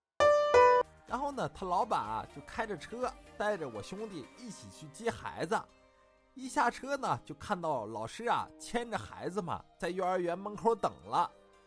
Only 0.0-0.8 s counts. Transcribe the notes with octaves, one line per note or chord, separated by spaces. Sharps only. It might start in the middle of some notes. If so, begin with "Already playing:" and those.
D5
B4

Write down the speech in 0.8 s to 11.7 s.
然后呢，他老板啊就开着车带着我兄弟一起去接孩子。一下车呢，就看到老师啊牵着孩子嘛在幼儿园门口等了。